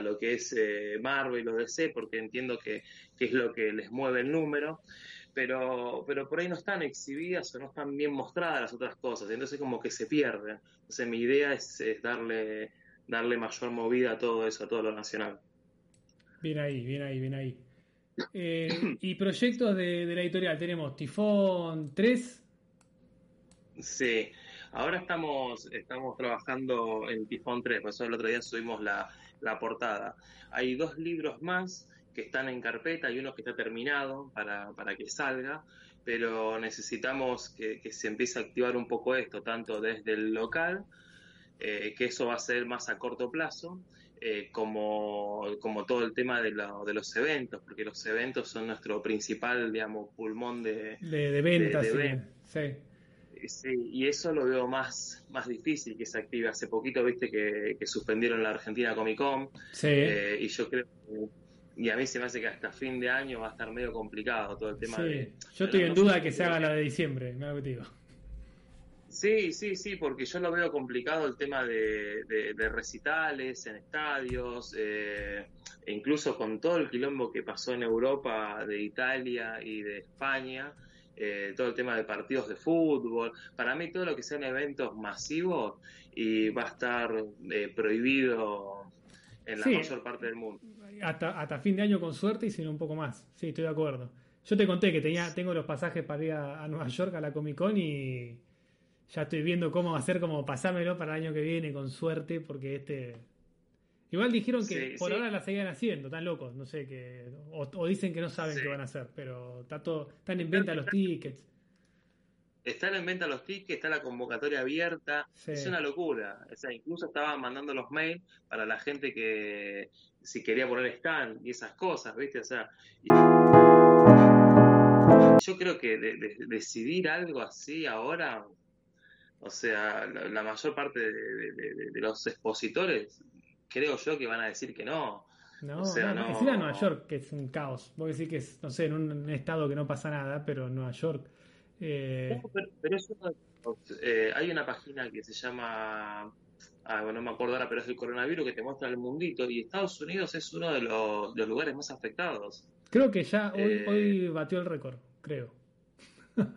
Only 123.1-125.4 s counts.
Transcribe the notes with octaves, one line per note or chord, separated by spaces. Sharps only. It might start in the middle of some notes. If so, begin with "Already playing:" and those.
Already playing: E3 B3 F4 G#4
E3 B3 F4 G#4
B2 G#3 D4
B2 G#3 D4
E3 A3 C4 E4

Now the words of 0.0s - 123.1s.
lo que es eh, Marvel o DC, porque entiendo que, es lo que les mueve el número, pero, pero por ahí no están exhibidas o no están bien mostradas las otras cosas, entonces como que se pierden. Entonces mi idea es, darle, darle mayor movida a todo eso, a todo lo nacional. Bien ahí, bien ahí, bien ahí. Eh, y proyectos de, de, la editorial, tenemos Tifón 3. Sí, ahora estamos, estamos trabajando en Tifón 3, por eso el otro día subimos la, la portada. Hay dos libros más que están en carpeta y uno que está terminado para, para que salga, pero necesitamos que, se empiece a activar un poco esto, tanto desde el local, eh, que eso va a ser más a corto plazo, eh, como, como todo el tema de, de, los eventos, porque los eventos son nuestro principal, digamos, pulmón de, de, ventas. sí y eso lo veo más, más difícil que se active. Hace poquito, viste, que, suspendieron la Argentina Comic Con. Eh, y yo creo y a mí se me hace que hasta fin de año va a estar medio complicado todo el tema de. Yo estoy en duda de que se haga la de diciembre, me digo. Sí, sí, sí, porque yo lo veo complicado el tema de, recitales en estadios, eh, e incluso con todo el quilombo que pasó en Europa, de Italia y de España, eh, todo el tema de partidos de fútbol. Para mí todo lo que sean eventos masivos y va a estar eh, prohibido en la mayor parte del mundo. Hasta, hasta fin de año con suerte y si no un poco más. Sí, estoy de acuerdo. Yo te conté que tenía, tengo los pasajes para ir a, a Nueva York a la Comic Con y ya estoy viendo cómo hacer, como pasármelo para el año que viene con suerte, porque este... Igual dijeron que por ahora la seguían haciendo, están locos, no sé, que o, dicen que no saben qué van a hacer, pero está todo, están en venta los tickets. Están en venta los tickets, está la convocatoria abierta, es una locura. O sea, incluso estaban mandando los mails para la gente que si quería poner stand y esas cosas, ¿viste? O sea, y